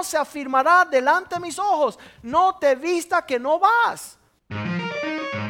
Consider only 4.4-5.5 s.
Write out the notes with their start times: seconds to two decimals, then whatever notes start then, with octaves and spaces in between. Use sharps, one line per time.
4.51 G#2
4.65 F3
4.79 A#4
4.92 D5
5.03 D#4
5.18 C#5
5.33 G#2